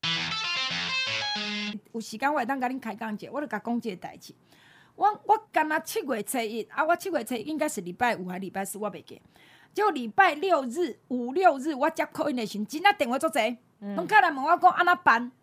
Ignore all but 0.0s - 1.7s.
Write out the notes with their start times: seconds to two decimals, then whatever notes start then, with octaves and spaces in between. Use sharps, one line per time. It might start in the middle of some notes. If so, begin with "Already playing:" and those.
0.04 E3
0.16 E2
0.32 A4
0.44 F4
0.57 C4
0.71 F2
0.89 C5
1.07 A2
1.22 G#5
1.35 G#3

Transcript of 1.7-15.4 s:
有时间我会当甲恁开讲者，我就甲讲即个代志。我我干那七月初一啊，我七月初一应该是礼拜五还礼拜四，我袂记。就礼拜六日、五六日，我接 call in 的时阵，真正电话足侪，拢开来问我讲安怎办。